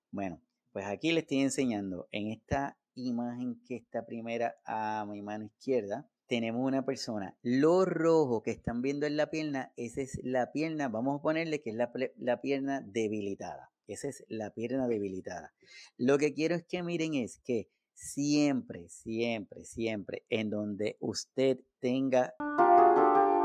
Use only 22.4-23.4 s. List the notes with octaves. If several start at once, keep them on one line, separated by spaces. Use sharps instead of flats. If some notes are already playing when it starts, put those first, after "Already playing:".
Already playing: D4
A#3 F4 G4
F#4 G#4
D4 F4 G4 A4
G4 A4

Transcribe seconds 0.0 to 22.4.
Bueno, pues aquí le estoy enseñando en esta imagen que está primera a mi mano izquierda, tenemos una persona. Lo rojo que están viendo en la pierna, esa es la pierna, vamos a ponerle que es la, la, pierna debilitada. Esa es la pierna debilitada. Lo que quiero es que miren es que siempre, siempre, siempre en donde usted tenga